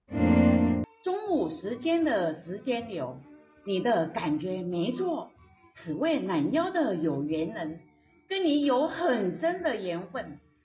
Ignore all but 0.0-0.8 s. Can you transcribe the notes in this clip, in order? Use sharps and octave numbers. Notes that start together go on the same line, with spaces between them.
F2 A2 A#3 C4 D4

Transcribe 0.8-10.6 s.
中午时间的时间流，你的感觉没错，此位拦腰的有缘人跟你有很深的缘分，